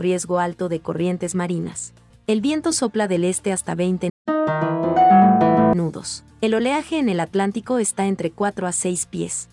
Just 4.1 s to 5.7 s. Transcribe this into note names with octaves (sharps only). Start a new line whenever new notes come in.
D#4
D#3
E3
F2
F#5
G3
A2
E3
A2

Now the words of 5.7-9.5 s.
nudos. El oleaje en el Atlántico está entre 4 a 6 pies.